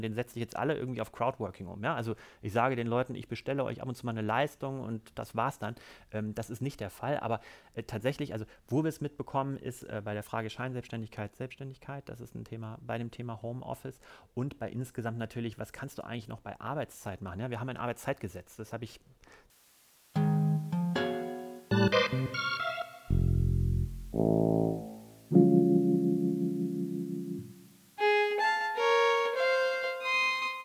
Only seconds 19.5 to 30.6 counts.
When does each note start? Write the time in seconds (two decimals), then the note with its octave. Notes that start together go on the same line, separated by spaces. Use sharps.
20.16 D#3 G#3
20.72 F3
20.95 B3 F#4 G#4 C#5 F5
21.71 A2 G3 A5 F#6
21.92 B4 C5 D#5 C6 D6
22.13 C3
22.34 C#6 F6
22.60 E5 F5
23.10 F1
24.14 A1
25.31 D3 F3 F#3 G#3 C#4 F4
27.98 G#4
28.40 F5 A5
28.76 A#4 C#5
29.35 C5 F5
30.01 C6 D#6